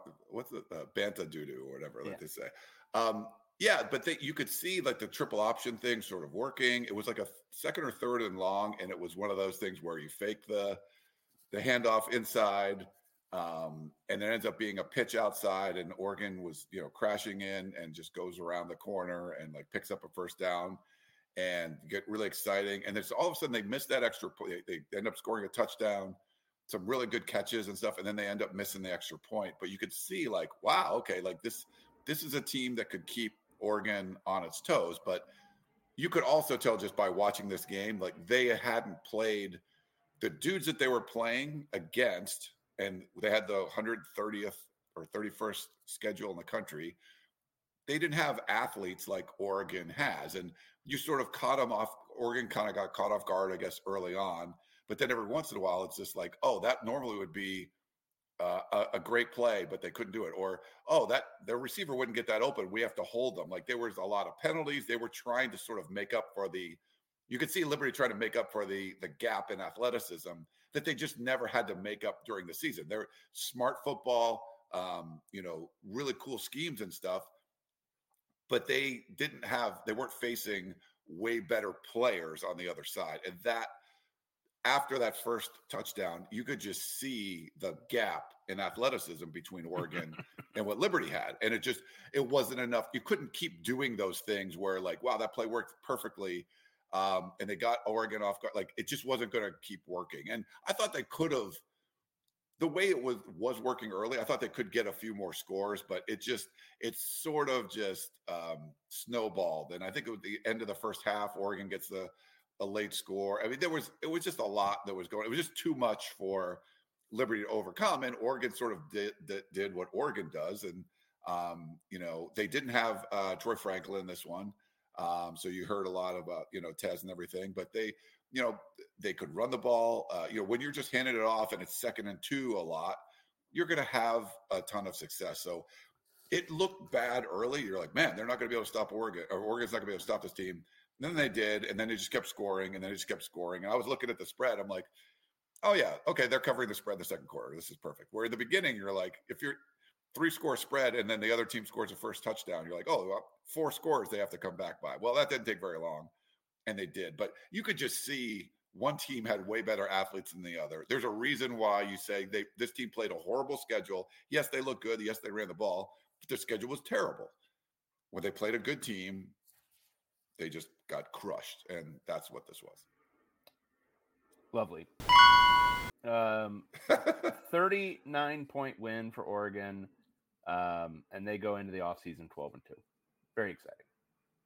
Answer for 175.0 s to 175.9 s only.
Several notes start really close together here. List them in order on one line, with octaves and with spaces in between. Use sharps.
B5 C7 C#6 F#6